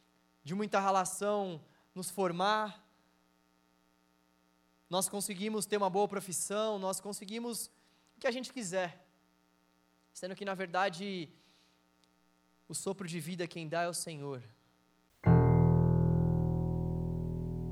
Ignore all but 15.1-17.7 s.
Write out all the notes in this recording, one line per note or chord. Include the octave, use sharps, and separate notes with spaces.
E1 C7